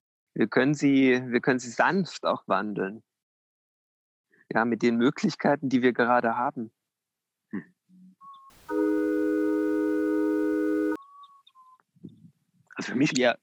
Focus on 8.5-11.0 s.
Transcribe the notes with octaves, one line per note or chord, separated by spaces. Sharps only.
D#4 G#4 B4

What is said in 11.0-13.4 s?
Also für mich ja.